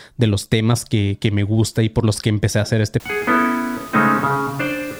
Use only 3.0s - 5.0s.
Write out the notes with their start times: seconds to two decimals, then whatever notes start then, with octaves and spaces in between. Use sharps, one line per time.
3.06 G#4 F#5
3.27 B3 C#4 E4 A4
3.93 C#3 G#3 A3 C4 C#4 D#4
4.23 C#3
4.59 D4 C5 D5